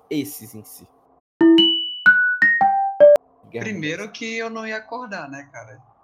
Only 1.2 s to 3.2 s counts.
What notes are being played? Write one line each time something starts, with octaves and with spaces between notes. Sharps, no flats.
E4
F#7
F#6
A#6
G5
D5